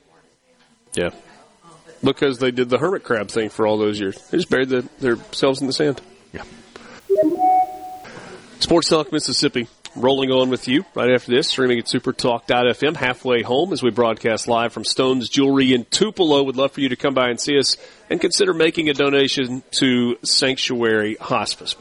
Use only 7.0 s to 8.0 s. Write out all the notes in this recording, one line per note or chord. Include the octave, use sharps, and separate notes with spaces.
G4
D#5
D#4
F4
F#5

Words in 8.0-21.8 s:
Sports Talk Mississippi rolling on with you right after this, streaming at supertalk.fm halfway home as we broadcast live from Stone's Jewelry in Tupelo. Would love for you to come by and see us and consider making a donation to Sanctuary Hospice.